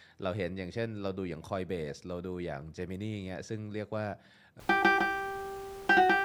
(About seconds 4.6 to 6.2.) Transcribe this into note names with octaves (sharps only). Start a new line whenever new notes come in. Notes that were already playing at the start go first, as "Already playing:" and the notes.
G4
G4
G4
G4
F#4
G4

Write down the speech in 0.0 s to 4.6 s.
เราเห็นอย่างเช่น เราดูอย่าง Coinbase เราดูอย่าง Gemini เงี้ยซึ่งเรียกว่า